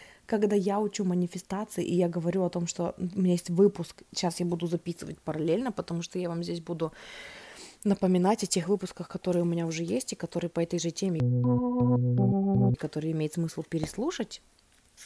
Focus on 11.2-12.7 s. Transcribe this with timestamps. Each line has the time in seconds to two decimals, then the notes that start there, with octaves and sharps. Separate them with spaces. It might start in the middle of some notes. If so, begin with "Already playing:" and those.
Already playing: B2
11.44 B3
11.80 B2
12.18 G3
12.55 B2